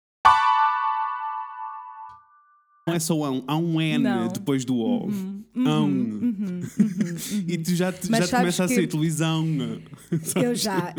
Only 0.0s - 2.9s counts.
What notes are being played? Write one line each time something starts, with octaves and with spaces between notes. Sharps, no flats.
A5 B5 C#6 D6 F#6